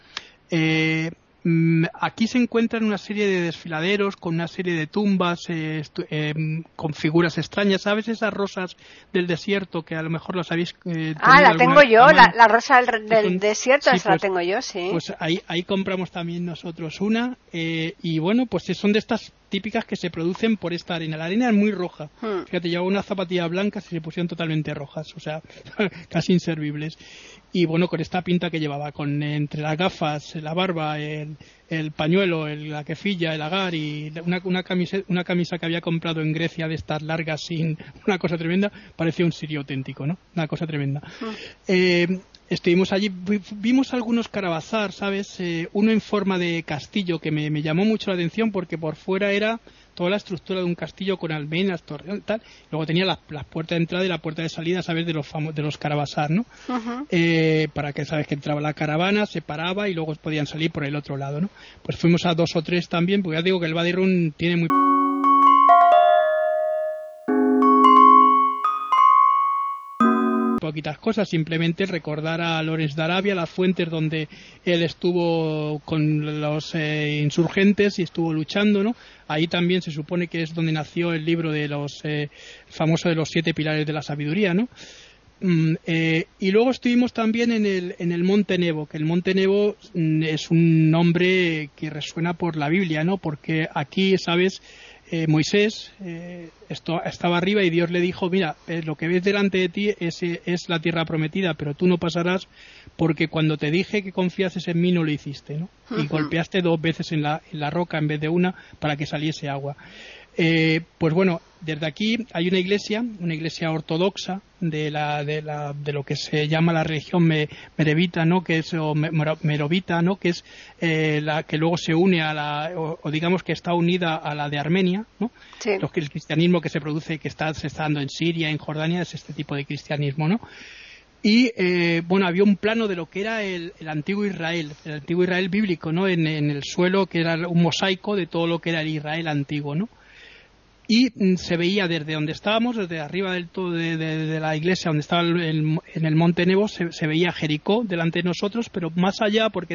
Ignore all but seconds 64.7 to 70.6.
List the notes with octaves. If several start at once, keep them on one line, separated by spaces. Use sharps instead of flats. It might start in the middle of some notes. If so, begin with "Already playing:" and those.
Already playing: C#4 F#4 C#6
C#6
C#6
C6
F5
F5
D#5
C4 D#4 G#4
C#6
C6
C#6
D#6
C6
C#6
A#3 C#4 F#4 D#6